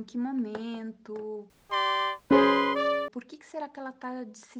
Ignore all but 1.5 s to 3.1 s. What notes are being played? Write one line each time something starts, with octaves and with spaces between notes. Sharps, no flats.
G4 D5 C6
C#4 G#4 B4 C5 C6
D5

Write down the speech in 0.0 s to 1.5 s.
que momento,